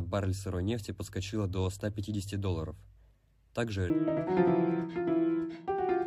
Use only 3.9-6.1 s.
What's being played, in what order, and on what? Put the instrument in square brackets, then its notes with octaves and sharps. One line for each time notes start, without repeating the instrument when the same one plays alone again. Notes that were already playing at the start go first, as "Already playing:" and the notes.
Already playing: [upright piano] D#3 E3 D#4 E4
D#4
E3 E4
F#3 F#4
F3 F4
E3 E4
F4
E3 E4
G4
F#4
F4